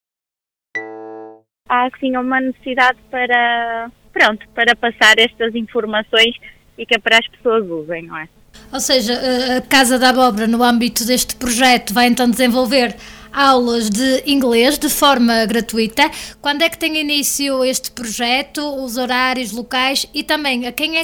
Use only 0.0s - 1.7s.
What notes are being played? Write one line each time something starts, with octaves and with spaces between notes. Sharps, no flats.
A2 B6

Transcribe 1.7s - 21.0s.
há assim uma necessidade para, pronto, para passar estas informações e que é para as pessoas usem, não é? Ou seja, a Casa da Abóbora, no âmbito deste projeto, vai então desenvolver aulas de inglês de forma gratuita. Quando é que tem início este projeto, os horários locais e também a quem é